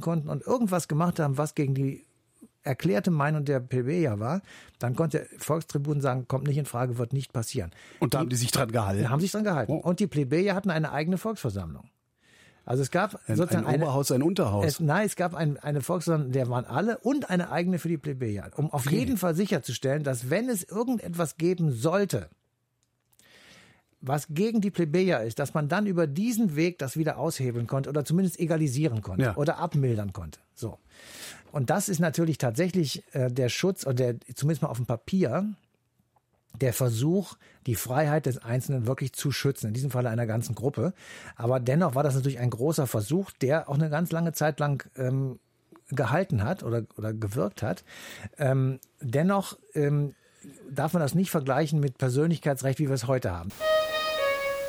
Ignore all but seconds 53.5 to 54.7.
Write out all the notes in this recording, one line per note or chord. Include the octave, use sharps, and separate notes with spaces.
D#5
D#5
C#5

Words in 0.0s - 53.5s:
konnten und irgendwas gemacht haben, was gegen die erklärte Meinung der Plebejer war, dann konnte Volkstribun sagen, kommt nicht in Frage, wird nicht passieren. Und da haben die sich dran gehalten. haben sich dran gehalten. Oh. Und die Plebejer hatten eine eigene Volksversammlung. Also es gab Ein, sozusagen ein eine, Oberhaus, ein Unterhaus. es, nein, es gab ein, eine Volksversammlung, der waren alle und eine eigene für die Plebejer, um auf jeden Fall sicherzustellen, dass wenn es irgendetwas geben sollte, was gegen die Plebejer ist, dass man dann über diesen Weg das wieder aushebeln konnte oder zumindest egalisieren konnte Ja. oder abmildern konnte. So. Und das ist natürlich tatsächlich äh, der Schutz oder der, zumindest mal auf dem Papier, der Versuch, die Freiheit des Einzelnen wirklich zu schützen, in diesem Falle einer ganzen Gruppe. Aber dennoch war das natürlich ein großer Versuch, der auch eine ganz lange Zeit lang ähm, gehalten hat oder, oder gewirkt hat. Ähm, dennoch ähm, darf man das nicht vergleichen mit Persönlichkeitsrecht, wie wir es heute haben.